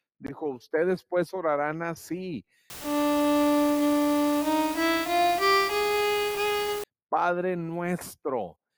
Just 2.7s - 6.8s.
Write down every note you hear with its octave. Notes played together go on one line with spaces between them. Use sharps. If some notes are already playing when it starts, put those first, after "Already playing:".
D4
D4
D#4
E4
F4
G4
G#4
G#4